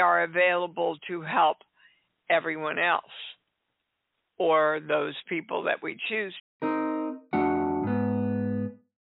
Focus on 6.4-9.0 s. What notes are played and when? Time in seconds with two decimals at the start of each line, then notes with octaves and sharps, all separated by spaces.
6.62 C4 D#4 A#4
7.33 F2 A3 D4 F#4 F#5
7.83 G#2 B3